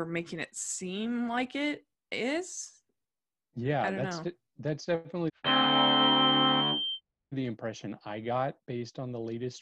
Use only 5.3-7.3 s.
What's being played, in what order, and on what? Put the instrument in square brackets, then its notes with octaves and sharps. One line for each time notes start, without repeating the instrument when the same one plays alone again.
[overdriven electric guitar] D2 [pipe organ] C4 [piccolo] G7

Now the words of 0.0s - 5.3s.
making it seem like it is. Yeah, that's de- that's definitely